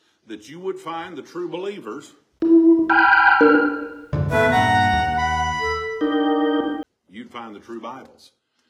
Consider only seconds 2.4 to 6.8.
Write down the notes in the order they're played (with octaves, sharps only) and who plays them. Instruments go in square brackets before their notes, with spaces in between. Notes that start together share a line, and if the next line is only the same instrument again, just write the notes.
[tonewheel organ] E4
G5 G#5 B5 F6 G6
D4 A#4 F6
[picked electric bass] F2 G#2 D3
[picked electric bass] D#2 A2 B3 [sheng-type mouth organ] A3 B4 [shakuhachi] E5
[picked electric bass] G2 A#2 [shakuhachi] F#5 [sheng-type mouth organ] A#5
[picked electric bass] D#2
[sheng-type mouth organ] B5
[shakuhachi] A4
[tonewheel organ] D4 D#4 A#4 G5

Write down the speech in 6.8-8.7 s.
you'd find the true Bibles.